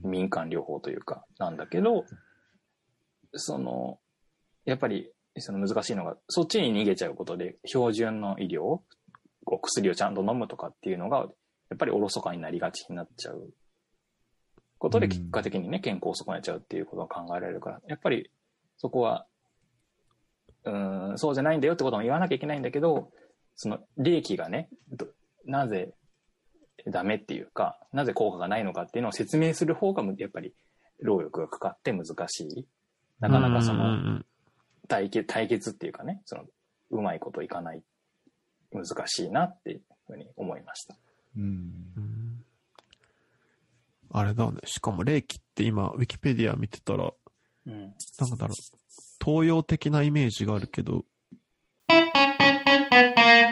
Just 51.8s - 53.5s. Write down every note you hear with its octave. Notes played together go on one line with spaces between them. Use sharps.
E4
C#4
C#4
C#4
B3
A#3